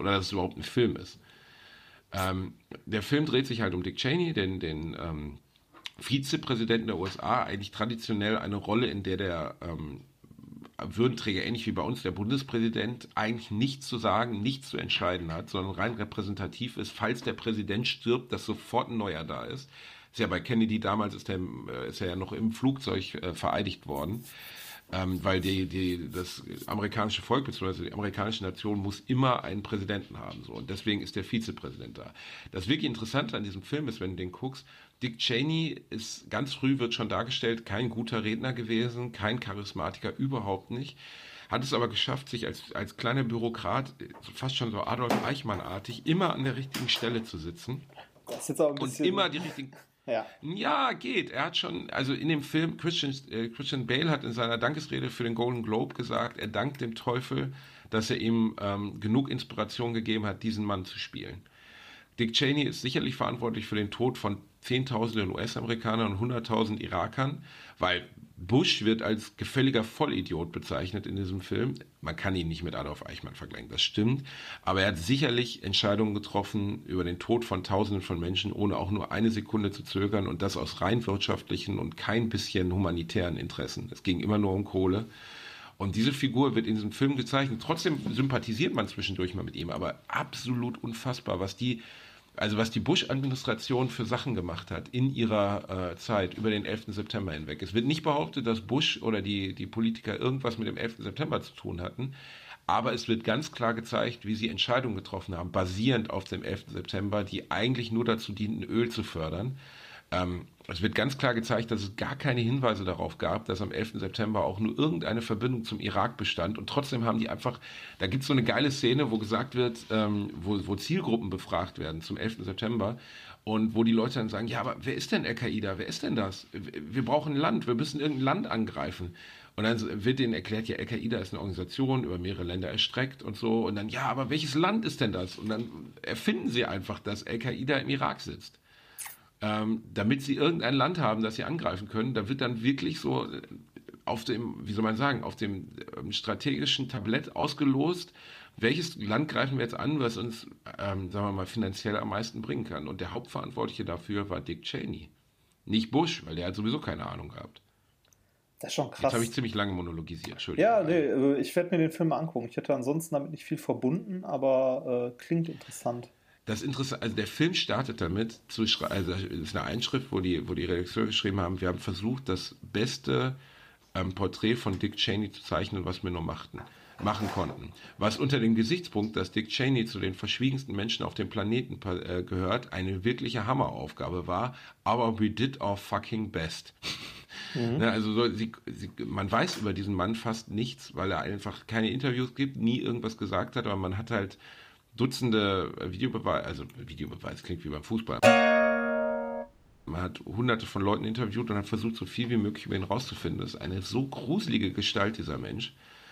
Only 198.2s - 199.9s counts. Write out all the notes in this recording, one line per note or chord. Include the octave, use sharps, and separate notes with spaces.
A#3 C#5 D#5 F#5